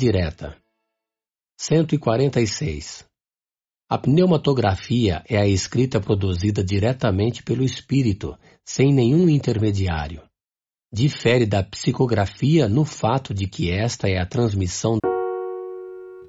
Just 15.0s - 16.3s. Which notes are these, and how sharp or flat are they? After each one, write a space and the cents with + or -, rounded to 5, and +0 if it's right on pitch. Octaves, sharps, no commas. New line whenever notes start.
F#4 +0 A#4 +0